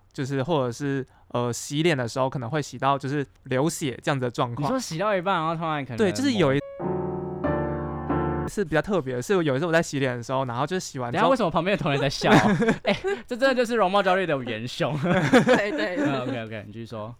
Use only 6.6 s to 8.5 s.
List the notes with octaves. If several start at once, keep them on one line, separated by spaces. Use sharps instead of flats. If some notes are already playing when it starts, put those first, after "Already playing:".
Already playing: C#5
F2 D3 F#3
D#2 D3 F3 D5
D#2 D3 F3